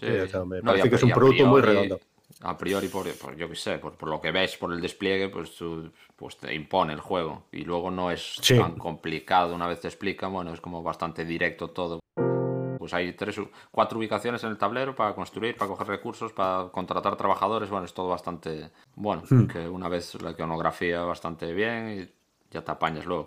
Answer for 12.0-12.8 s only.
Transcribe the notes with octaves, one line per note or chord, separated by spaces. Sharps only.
C3 F3 A#4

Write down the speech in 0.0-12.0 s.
Sí. O sea, me No, parece que es un producto muy redondo. A priori, por, por- yo qué sé, por, por lo que ves, por el despliegue, pues, tú- pues te impone el juego. Y luego no es Sí. tan complicado una vez te explican, bueno, es como bastante directo todo.